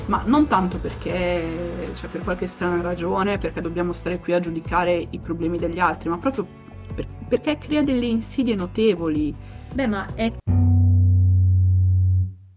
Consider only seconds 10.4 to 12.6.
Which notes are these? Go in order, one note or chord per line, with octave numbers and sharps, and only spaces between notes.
F#2 B3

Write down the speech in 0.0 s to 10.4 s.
Ma non tanto perché, cioè per qualche strana ragione, perché dobbiamo stare qui a giudicare i problemi degli altri, ma proprio per, perché crea delle insidie notevoli. Beh, ma è